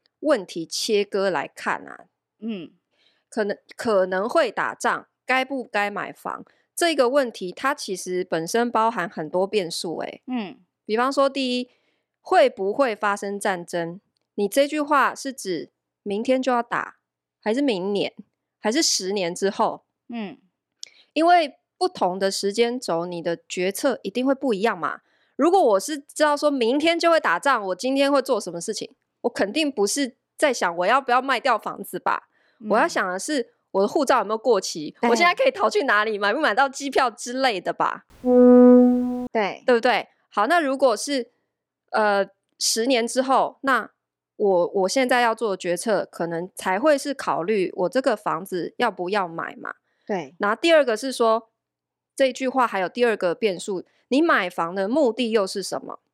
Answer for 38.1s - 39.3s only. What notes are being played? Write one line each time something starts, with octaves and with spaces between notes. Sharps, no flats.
B3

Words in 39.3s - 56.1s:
对，对不对？好，那如果是呃十年之后，那我我现在要做的决策，可能才会是考虑我这个房子要不要买嘛？对。然后第二个是说，这句话还有第二个变数，你买房的目的又是什么？